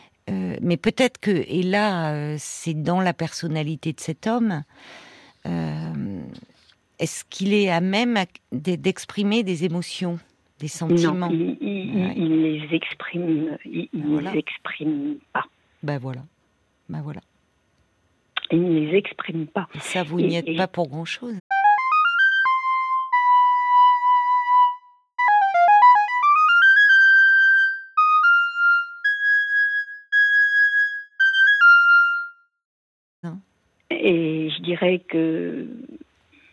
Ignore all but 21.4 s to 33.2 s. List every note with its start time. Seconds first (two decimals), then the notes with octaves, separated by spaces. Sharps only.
21.51 G5
21.64 G#5
21.78 C6
21.92 D#6
22.05 F6
22.19 G6
22.31 G6
22.45 C6
23.12 B5
25.18 B5
25.28 G#5
25.41 G5
25.54 F5
25.68 G#5
25.82 B5
25.95 G#5
26.08 B5
26.23 D6
26.36 D#6
26.49 F6
26.62 G6
26.76 G#6
26.89 G6
27.97 D#6
28.23 F6
29.04 G#6
30.12 G#6
31.20 G6
31.33 G6
31.47 G#6
31.61 F6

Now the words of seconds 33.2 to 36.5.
Hein. Et je dirais que